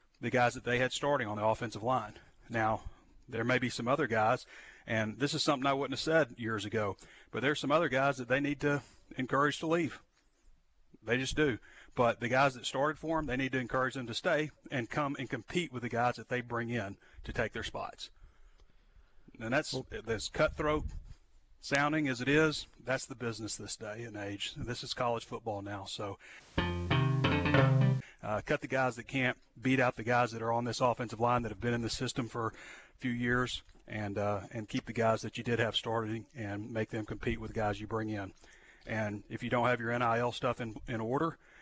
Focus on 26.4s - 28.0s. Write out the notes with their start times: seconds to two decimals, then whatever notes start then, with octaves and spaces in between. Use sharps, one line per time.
26.57 F2 F3
26.91 C3 D#3
27.24 F2 D#3
27.31 D3
27.45 D3
27.57 C3 D#3
27.81 G3